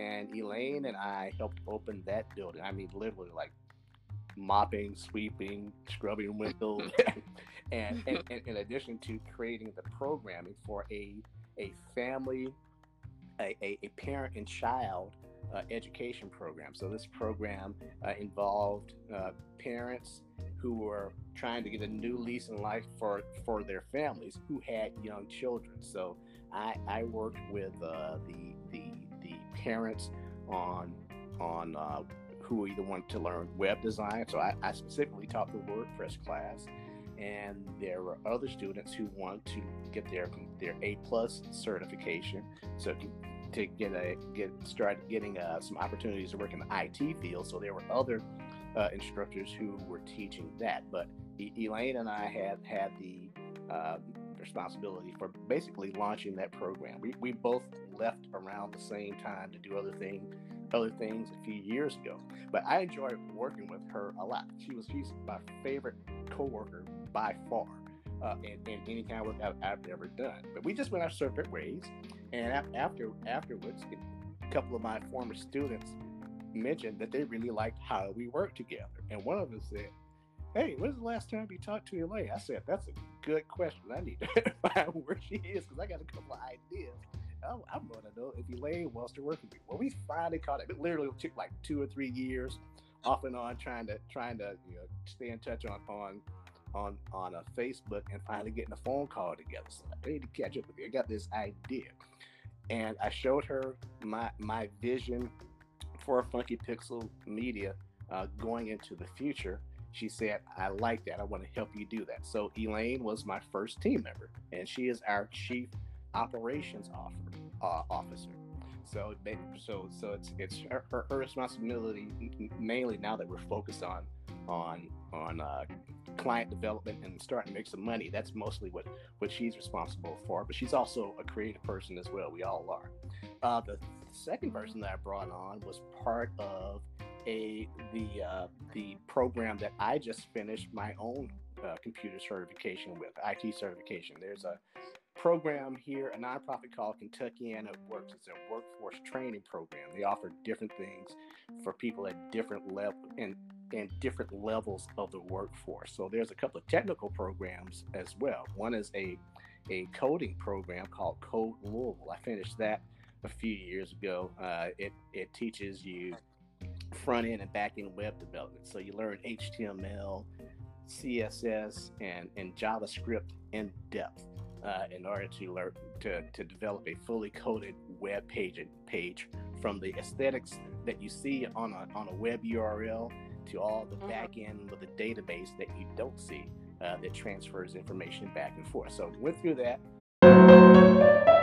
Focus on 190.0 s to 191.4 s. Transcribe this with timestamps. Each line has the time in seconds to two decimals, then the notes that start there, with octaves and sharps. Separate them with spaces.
190.22 F#3 C5
190.26 A2
190.48 C5
190.74 C#5
191.01 D5
191.27 E5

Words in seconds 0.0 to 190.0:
and Elaine and I helped open that building. I mean, literally like mopping, sweeping, scrubbing windows, and, and, and, in addition to creating the programming for a a family, a, a, a parent and child uh, education program. So this program uh, involved uh, parents who were trying to get a new lease in life for for their families who had young children. So I, I worked with uh, the the the parents on on uh, who either wanted to learn web design. So I, I specifically taught the WordPress class and there were other students who want to get their their A plus certification. So to get a get started getting uh, some opportunities to work in the IT field. So there were other uh, instructors who were teaching that. But e- Elaine and I had had the uh, responsibility for basically launching that program. We, we both left around the same time to do other things other things a few years ago. But I enjoyed working with her a lot. She was she's my favorite coworker by far uh, in, in, any kind of work I've, I've, ever done. But we just went our separate ways, and after afterwards, a couple of my former students mentioned that they really liked how we worked together, and one of them said. Hey, when's the last time you talked to Elaine? I said, That's a good question. I need to find where she is because I got a couple of ideas. I'm, I'm going to know if Elaine wants to work with me. Well, we finally caught it. It literally took like two or three years off and on trying to trying to you know stay in touch on on on on a Facebook and finally getting a phone call together. So I need to catch up with you. I got this idea, and I showed her my my vision for Funky Pixel Media uh, going into the future. She said, "I like that. I want to help you do that." So Elaine was my first team member, and she is our chief operations uh, officer. So, so, so it's it's her, her, responsibility mainly now that we're focused on on on uh, client development and starting to make some money. That's mostly what what she's responsible for. But she's also a creative person as well. We all are. Uh, the second person that I brought on was part of a the uh, the program that I just finished my own uh, computer certification with IT certification. There's a program here, a nonprofit called Kentuckiana Works. It's a workforce training program. They offer different things for people at different level and and different levels of the workforce. So there's a couple of technical programs as well. One is a a coding program called Code Louisville. I finished that a few years ago. Uh, it it teaches you front end and back end web development. So you learn HTML, CSS, and and JavaScript in depth. Uh, in order to learn to, to develop a fully coded web page page from the aesthetics that you see on a, on a web URL to all the mm-hmm. back end with a database that you don't see uh, that transfers information back and forth. So went through that.